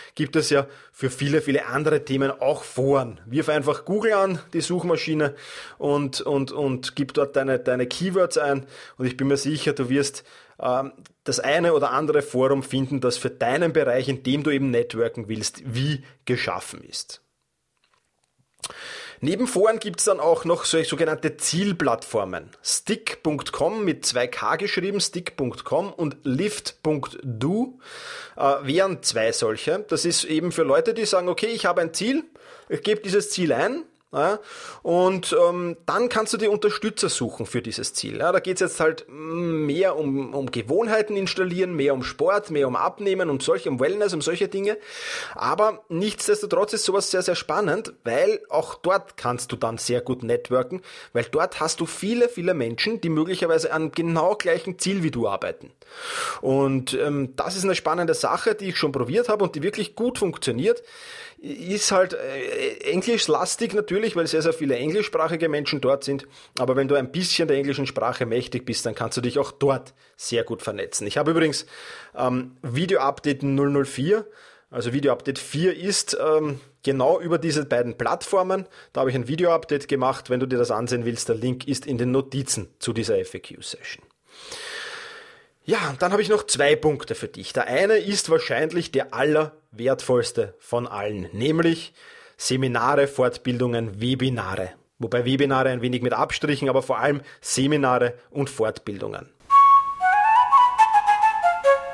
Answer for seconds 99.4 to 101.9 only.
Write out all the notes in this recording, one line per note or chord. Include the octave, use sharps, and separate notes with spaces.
C#6
F#5
G#5
A5
B5
C#6
B5
A5
G#5
G#5
A5
F5
C#5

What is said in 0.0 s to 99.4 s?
gibt es ja für viele, viele andere Themen auch Foren. Wirf einfach Google an, die Suchmaschine, und, und, und gib dort deine, deine Keywords ein. Und ich bin mir sicher, du wirst ähm, das eine oder andere Forum finden, das für deinen Bereich, in dem du eben networken willst, wie geschaffen ist. Neben Foren gibt's dann auch noch solche sogenannte Zielplattformen. Stick.com mit 2K geschrieben, stick.com und lift.do äh, wären zwei solche. Das ist eben für Leute, die sagen, okay, ich habe ein Ziel, ich gebe dieses Ziel ein, ja, und ähm, dann kannst du dir Unterstützer suchen für dieses Ziel. Ja, da geht's jetzt halt mehr um, um Gewohnheiten installieren, mehr um Sport, mehr um Abnehmen, um solche, um Wellness, um solche Dinge. Aber nichtsdestotrotz ist sowas sehr, sehr spannend, weil auch dort kannst du dann sehr gut networken, weil dort hast du viele, viele Menschen, die möglicherweise an genau gleichen Ziel wie du arbeiten. Und ähm, das ist eine spannende Sache, die ich schon probiert habe und die wirklich gut funktioniert ist halt äh, englischlastig natürlich, weil sehr, sehr viele englischsprachige Menschen dort sind. Aber wenn du ein bisschen der englischen Sprache mächtig bist, dann kannst du dich auch dort sehr gut vernetzen. Ich habe übrigens ähm, Video Update 004, also Video Update 4 ist ähm, genau über diese beiden Plattformen. Da habe ich ein Video Update gemacht. Wenn du dir das ansehen willst, der Link ist in den Notizen zu dieser FAQ-Session. Ja, dann habe ich noch zwei Punkte für dich. Der eine ist wahrscheinlich der allerwertvollste von allen, nämlich Seminare, Fortbildungen, Webinare. Wobei Webinare ein wenig mit Abstrichen, aber vor allem Seminare und Fortbildungen.